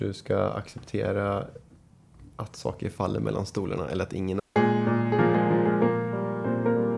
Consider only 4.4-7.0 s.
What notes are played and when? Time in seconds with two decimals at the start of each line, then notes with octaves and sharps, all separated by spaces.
4.56 A#2 G#3 G#4
4.87 A#2
5.12 G#4
5.19 F3 A#3 A#4
5.34 G#3 G#4
5.50 F3
5.65 G#3 G#4
5.82 A#2 A#3 A#4
6.13 G3
6.44 A#2 C4 C5
6.65 A#3 A#4
6.76 G3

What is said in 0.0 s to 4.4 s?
du ska acceptera att saker faller mellan stolarna eller att ingen